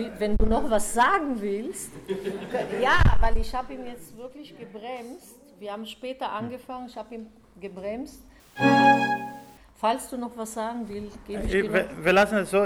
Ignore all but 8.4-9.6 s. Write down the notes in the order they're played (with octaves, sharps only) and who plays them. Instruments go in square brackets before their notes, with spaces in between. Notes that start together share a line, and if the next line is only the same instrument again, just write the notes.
[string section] C3 G3 A#3 C#4 G#5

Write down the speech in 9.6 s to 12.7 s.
Falls du noch was sagen willst, gebe ich äh, dir wir, wir lassen es so,